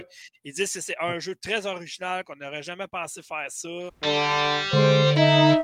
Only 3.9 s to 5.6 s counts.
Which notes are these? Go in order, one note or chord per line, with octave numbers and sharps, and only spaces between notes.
D3 G3
D3 G#3 C5
D#4 E4 E5